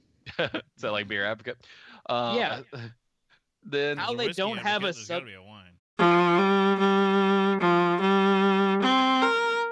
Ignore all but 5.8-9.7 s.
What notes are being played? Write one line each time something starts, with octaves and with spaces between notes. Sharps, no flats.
F3
G3
G3
F3
G3
C4
A#4